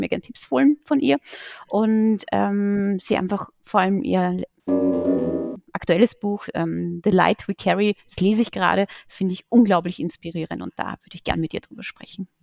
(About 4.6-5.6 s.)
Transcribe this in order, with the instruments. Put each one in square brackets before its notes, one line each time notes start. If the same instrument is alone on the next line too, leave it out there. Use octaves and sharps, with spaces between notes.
[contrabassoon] F#2 [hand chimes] D4 F4 A#4 D5
[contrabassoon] F#2
F2
[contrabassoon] F#2 [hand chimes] G4 B4 D#5
[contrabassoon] E2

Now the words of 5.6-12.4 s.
aktuelles Buch, ähm, The Light We Carry, das lese ich gerade, finde ich unglaublich inspirierend und da würde ich gerne mit ihr drüber sprechen.